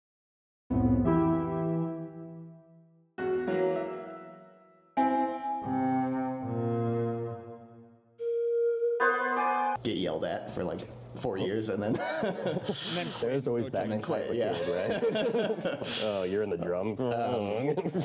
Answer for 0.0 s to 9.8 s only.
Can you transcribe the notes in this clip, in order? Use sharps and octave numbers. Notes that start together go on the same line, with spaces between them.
C2 F2 A2 B3
E3 E4 G4 E5
E2 F#4
E3 F#3 A#3
E5
C4 E4 G#5
C3
A#2
A#4
B3 C5 F#5
D5 G#5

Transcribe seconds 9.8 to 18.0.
get yelled at for like four years and then And then There's always that And then quit, yeah. kid, right? Like, oh, you're in the drum.